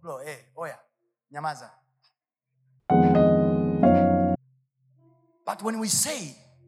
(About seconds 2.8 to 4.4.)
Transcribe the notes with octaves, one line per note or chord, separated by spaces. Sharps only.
F2 D#3 G#3 B3 F#5
D#5 F#5
F#2 F3 B3 D#4 C#5 F5